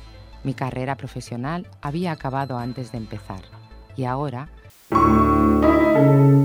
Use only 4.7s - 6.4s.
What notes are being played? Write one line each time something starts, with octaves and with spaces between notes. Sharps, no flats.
D2 A2 C#6
D#4 E4
C#3 A4